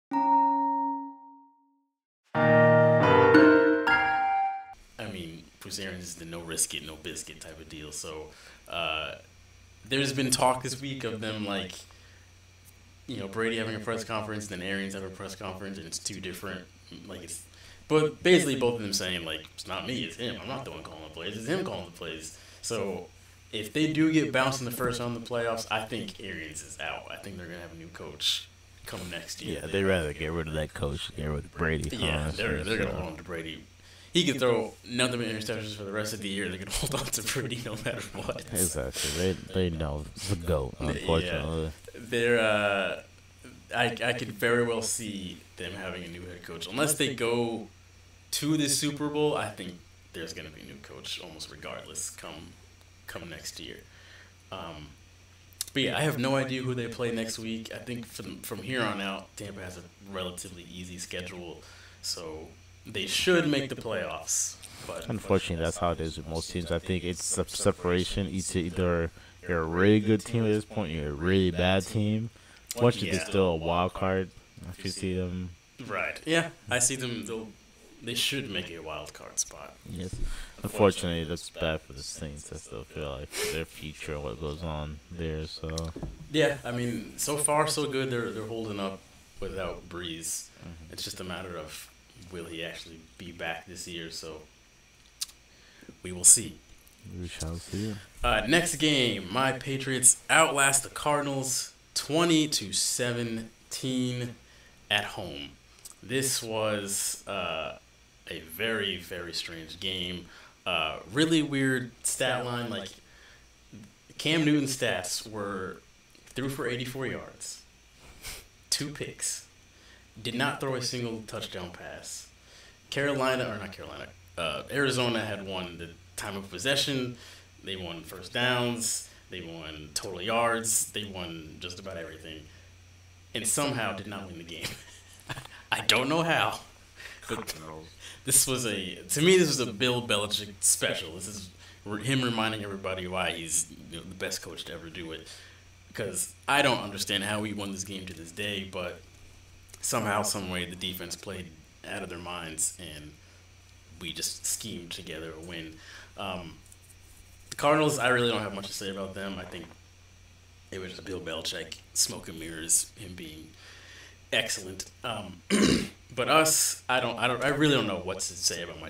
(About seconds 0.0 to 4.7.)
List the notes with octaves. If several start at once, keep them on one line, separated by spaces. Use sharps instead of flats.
C#4 A#5
A#2 D#3 A#3 D#5
G2 B2 A#4 B4
D#4 C5 E5 F#6
G5 A#5 F6 G#6 C7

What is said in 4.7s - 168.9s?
I mean, Bruce Arians is the no risk it, no biscuit type of deal. So uh, there's been talk this week of them like, you know, Brady having a press conference, then Arians having a press conference, and it's two different. Like it's, but basically both of them saying like it's not me, it's him. I'm not the one calling the plays. It's him calling the plays. So if they do get bounced in the first round of the playoffs, I think Arians is out. I think they're gonna have a new coach come next year. Yeah, they'd rather get rid of that coach than get rid of Brady. Yeah, honestly, they're they're gonna so. hold on to Brady. He could throw nothing but interceptions for the rest of the year. They're gonna hold on to Brady no matter what. Exactly. They they know the goat. Unfortunately, They're uh, I I could very well see them having a new head coach unless they go to the Super Bowl. I think there's gonna be a new coach almost regardless come come next year. Um, but yeah, I have no idea who they play next week. I think from from here on out, Tampa has a relatively easy schedule, so they should make the playoffs. But unfortunately, that's how it is with most teams. I think it's a separation. It's either you're a really good team at this point, you're a really bad team. Once you Yeah. get still a wild card, if you see them, right, yeah, I see them. They'll they should make a wild card spot. yes. Unfortunately, that's bad for the Saints. I still feel like their future, what goes on there. So Yeah, I mean, so far so good. They're they're holding up without Brees. Mm-hmm. It's just a matter of will he actually be back this year. So we will see. we shall see. Uh, next game, my Patriots outlast the Cardinals twenty to seventeen at home. This was uh, a very very strange game. Uh, really weird stat line. Like Cam Newton's stats were threw for eighty four yards, two picks, did not throw a single touchdown pass. Carolina or not Carolina, uh, Arizona had won the time of possession. They won first downs. They won total yards. They won just about everything, and somehow did not win the game. I don't know how, but this was a to me this was a Bill Belichick special. This is him reminding everybody why he's you know, the best coach to ever do it. Because I don't understand how he won this game to this day, but somehow, some way, the defense played out of their minds, and we just schemed together a win. Um, the Cardinals, I really don't have much to say about them. I think it was just Bill Belichick, smoke and mirrors, him being excellent. Um, but us, I don't, I don't, I really don't know what to say about my